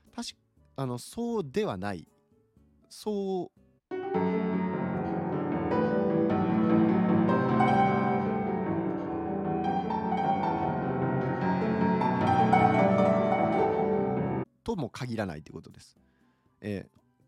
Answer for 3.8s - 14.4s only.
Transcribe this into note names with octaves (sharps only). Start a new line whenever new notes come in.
F#4
G4
F#2 A4
A3
F#3
F#1
E2
E1
D3
E1
A2 B4
G3
E3
B1
A2
A1
F#3
A1
C3 C5
D2
F#5
G3 G5
D2
G2
A3
F#3
A1
D3
E2
G3
E2
F#2 G5
A3
A5
F#3
F#5
G5
G1
E2 A5
F#1
C3
F#1
F#3
F#2
A3
F#2
B2 A5
B1
G5
A3
F#5
B1
E5
G2 D5
A3 D5
E5
F#3
F#5
A1
G4
D2 A4
G3
C3
E1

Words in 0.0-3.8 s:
確あのそうではないそう